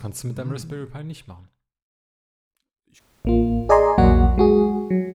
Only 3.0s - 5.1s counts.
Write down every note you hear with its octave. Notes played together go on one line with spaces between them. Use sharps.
A1 A#3 F4
G#4 D5 D#5 G#5 A#5 C6
A#1 E2 F#3 A#3 F#4 F#5
G#3 F#4 G#4
F#3